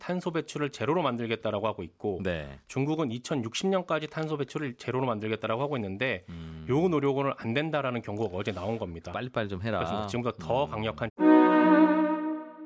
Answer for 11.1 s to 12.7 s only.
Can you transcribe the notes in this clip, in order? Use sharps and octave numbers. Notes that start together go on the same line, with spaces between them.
F#3 B3 D#4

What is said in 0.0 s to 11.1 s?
탄소 배출을 제로로 만들겠다라고 하고 있고 네. 중국은 2060년까지 탄소 배출을 제로로 만들겠다라고 하고 있는데 음. 요 노력은 안 된다라는 경고가 어제 나온 겁니다. 빨리빨리 좀 해라. 그렇습니다. 지금보다 더 강력한